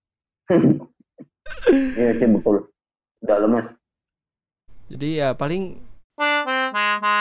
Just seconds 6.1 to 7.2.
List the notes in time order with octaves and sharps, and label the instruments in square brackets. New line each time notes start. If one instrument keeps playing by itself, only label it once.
[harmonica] D4
C4
G#3
G#3